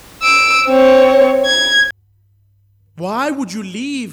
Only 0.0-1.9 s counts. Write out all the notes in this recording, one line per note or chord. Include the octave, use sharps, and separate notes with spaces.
E6 D7
C4 C#5
G#6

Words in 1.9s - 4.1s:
Why would you leave